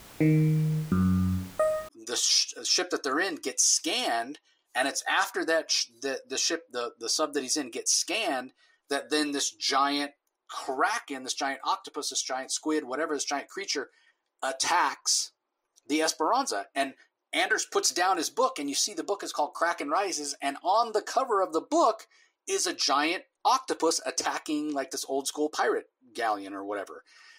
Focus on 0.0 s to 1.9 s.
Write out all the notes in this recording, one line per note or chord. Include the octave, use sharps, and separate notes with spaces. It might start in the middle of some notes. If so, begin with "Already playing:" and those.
D#3
F#2
D#5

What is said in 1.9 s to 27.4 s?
the sh- ship that they're in gets scanned, and it's after that sh- the the ship the the sub that he's in gets scanned that then this giant kraken, this giant octopus, this giant squid, whatever this giant creature attacks the Esperanza, and Anders puts down his book, and you see the book is called Kraken Rises, and on the cover of the book is a giant octopus attacking like this old school pirate galleon or whatever.